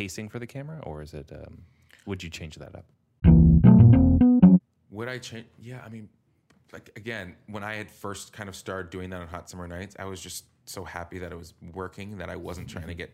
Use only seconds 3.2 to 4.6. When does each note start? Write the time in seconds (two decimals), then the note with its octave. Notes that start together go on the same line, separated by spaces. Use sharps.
3.24 E1 C#2 E3 A#3
3.64 B2 F#3 G3 A3
3.79 G2 A#2
3.93 E1 A#3 C4
4.21 B3
4.42 F3 F#3 C#4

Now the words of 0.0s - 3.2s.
pacing for the camera or is it um, would you change that up?